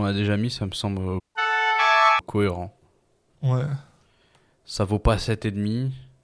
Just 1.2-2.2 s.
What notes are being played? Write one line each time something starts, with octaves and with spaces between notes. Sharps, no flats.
A4 F#5
E5 G#5 A5 C#6 D6